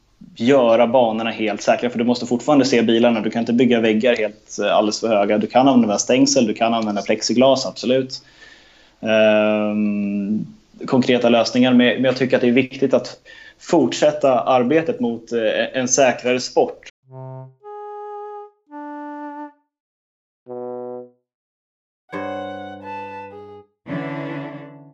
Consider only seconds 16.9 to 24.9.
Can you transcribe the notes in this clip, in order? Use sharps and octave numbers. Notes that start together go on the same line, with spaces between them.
C3
G#4
D4
B2
G2 C5 C#5 F#5
B4 A5
G#4
D3 E3 C#4 D4